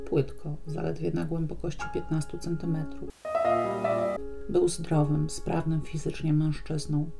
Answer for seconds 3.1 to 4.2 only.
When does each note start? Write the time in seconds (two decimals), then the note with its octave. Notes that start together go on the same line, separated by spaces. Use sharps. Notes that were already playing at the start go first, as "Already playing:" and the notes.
3.25 D#5
3.35 E5
3.44 A#2 D#5 F5
3.64 G3
3.84 A#2 D5 E5
3.99 E5